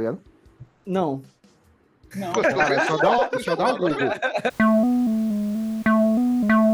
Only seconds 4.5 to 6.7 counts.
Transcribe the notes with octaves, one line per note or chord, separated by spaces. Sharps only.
A3
B3
A3
G#3
A3
A3
B3
G#3
A3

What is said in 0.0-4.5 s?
ligado? Não. Não, Cara, só dá um, só dá um Google.